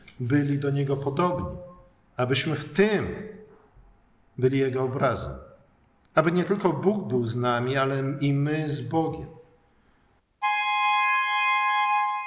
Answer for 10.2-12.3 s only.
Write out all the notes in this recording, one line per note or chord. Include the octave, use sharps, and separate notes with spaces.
G#5 C6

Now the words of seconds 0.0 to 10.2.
byli do Niego podobni, abyśmy w tym byli Jego obrazem. Aby nie tylko Bóg był z nami, ale i my z Bogiem.